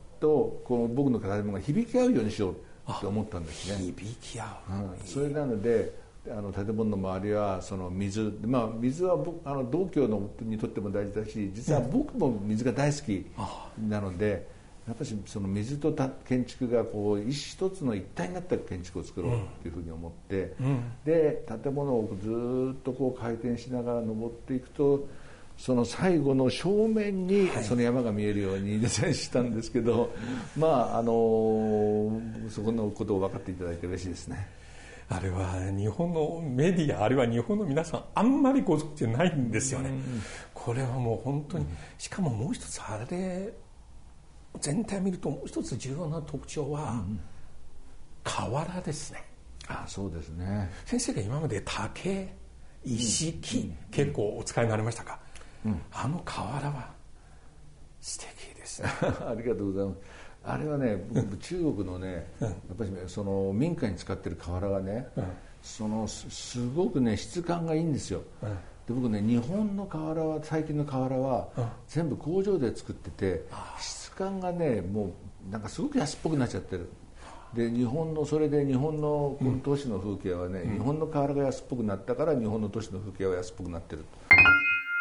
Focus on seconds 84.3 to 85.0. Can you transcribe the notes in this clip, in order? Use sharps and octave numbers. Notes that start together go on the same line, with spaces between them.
C7
D#7
F6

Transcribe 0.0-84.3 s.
とこの僕の建物が響き合うようにしようって思ったんですね。響き合う、うん。それなのであの建物の周りはその水、まあ、水は僕あの道教のにとっても大事だし実は僕も水が大好きなので、やっぱりその水とた建築がこう一つの一体になった建築を作ろうっていうふうに思って、で建物をずーっとこう回転しながら登っていくとその最後の正面にその山が見えるようにデザインしたんですけど、まああのそこのことを分かってい。ただいて嬉しいですね。あれは日本のメディアあるいは日本の皆さんあんまりご存知ないんですよね、これはもう本当に、しかももう一つあれ全体見るともう一つ重要な特徴は、瓦ですね。あそうですね。先生が今まで竹石木、結構お使いになりましたか、あの瓦は素敵ですね。ありがとうございますあれはね僕中国のねやっぱりねその民家に使ってる瓦がね、そのすすごくね質感がいいんですよ、で僕ね日本の瓦は最近の瓦は全部工場で作ってて質感がねもうなんかすごく安っぽくなっちゃってる。で日本のそれで日本のこの都市の風景はね、日本の瓦が安っぽくなったから日本の都市の風景は安っぽくなってる